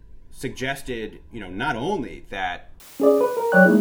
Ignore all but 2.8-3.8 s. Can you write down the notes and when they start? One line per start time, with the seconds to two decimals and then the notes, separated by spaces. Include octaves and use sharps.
3.00 C#4 G#4 D5
3.21 B4
3.37 A#4
3.52 F#3 C#5 D5 G5 F#6
3.65 G#3 A#3 D#4 E4 G#4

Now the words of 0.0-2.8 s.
suggested, you know, not only that